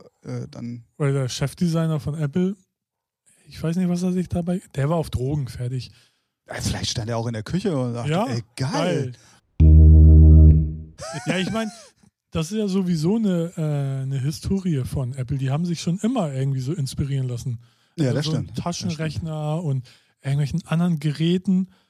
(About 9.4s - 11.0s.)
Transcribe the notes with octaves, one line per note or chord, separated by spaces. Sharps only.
D#2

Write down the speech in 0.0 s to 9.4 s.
äh, dann. Weil der Chefdesigner von Apple, ich weiß nicht, was er sich dabei. Der war auf Drogen fertig. Vielleicht stand er auch in der Küche und dachte, Ja, ey, geil.